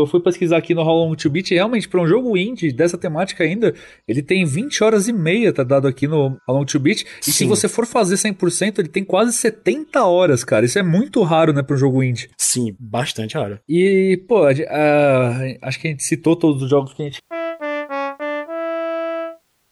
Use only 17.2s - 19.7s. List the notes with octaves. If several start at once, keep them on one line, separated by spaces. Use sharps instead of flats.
E4
D4
C#4
D4
E4